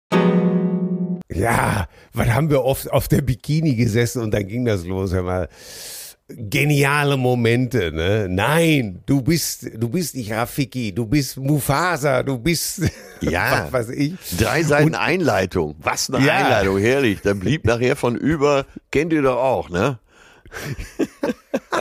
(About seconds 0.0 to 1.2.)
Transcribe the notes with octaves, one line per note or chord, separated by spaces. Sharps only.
F3 F#3 G#3 B3 F#4 G4